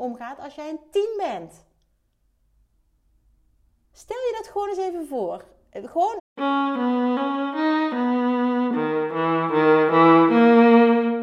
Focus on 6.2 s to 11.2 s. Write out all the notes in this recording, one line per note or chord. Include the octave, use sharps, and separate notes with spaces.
C#4
B3
C#4
D#4
B3
D#3
E3
D#3
E3
A#3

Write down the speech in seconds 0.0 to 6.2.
omgaat als jij een 10 bent? Stel je dat gewoon eens even voor. Gewoon